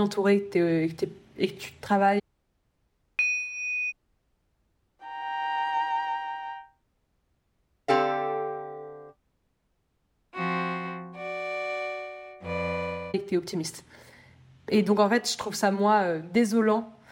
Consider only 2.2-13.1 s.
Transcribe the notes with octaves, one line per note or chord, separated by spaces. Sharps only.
D#7
G5 A#5
D3 C4 G4 A4 F5
F3 C4 F#4
F#4 D5
F2 B4 D5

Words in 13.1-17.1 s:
et que tu es optimiste. Et donc, en fait, je trouve ça, moi, désolant